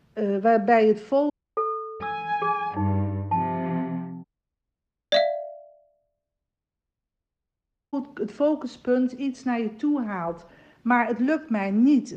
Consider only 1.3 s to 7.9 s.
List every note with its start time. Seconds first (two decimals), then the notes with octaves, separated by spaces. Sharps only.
1.57 A4
2.02 G#5 E6
2.42 G#4
2.77 G2 D#4
3.31 C3 F3 A5
5.12 D5 E5 F5